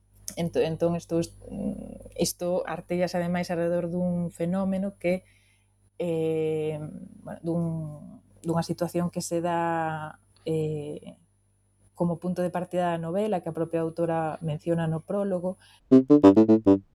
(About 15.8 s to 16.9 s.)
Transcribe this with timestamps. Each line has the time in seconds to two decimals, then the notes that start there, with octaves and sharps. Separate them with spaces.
15.92 C3
16.10 D3
16.24 G2
16.36 A2
16.49 A2
16.67 G2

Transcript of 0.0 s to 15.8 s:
Ent entón, isto, isto artellas ademais alrededor dun fenómeno que eh, bueno, dun, dunha situación que se dá eh, como punto de partida da novela que a propia autora menciona no prólogo,